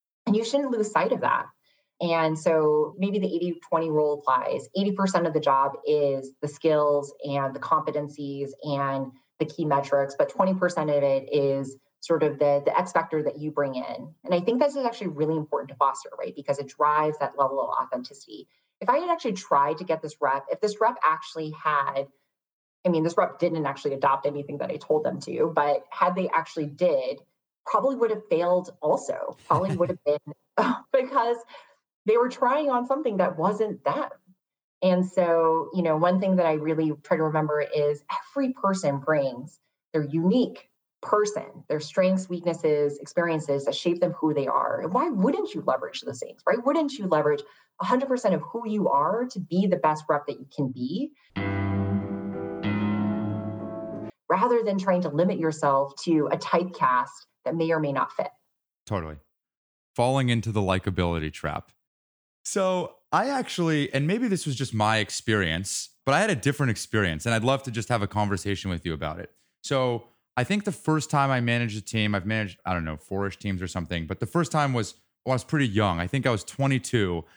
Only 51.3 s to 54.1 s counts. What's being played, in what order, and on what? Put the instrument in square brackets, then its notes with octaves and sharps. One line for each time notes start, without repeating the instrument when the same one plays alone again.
[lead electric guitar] G2 [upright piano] E3 G3 B3
[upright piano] E3 G3 B3
E3 G3 B3
E3 G3 B3
[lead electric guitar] G#2 [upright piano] F3 A3 C#4 E4
[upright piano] F3 A3 C#4 E4
F3 A3 C#4 E4
F3 A3 C#4 E4
A2 F3 G#3 C#4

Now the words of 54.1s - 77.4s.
rather than trying to limit yourself to a typecast that may or may not fit? Totally. Falling into the likability trap. So, I actually, and maybe this was just my experience, but I had a different experience and I'd love to just have a conversation with you about it. So, I think the first time I managed a team, I've managed, I don't know, four-ish teams or something, but the first time was well, I was pretty young. I think I was 22.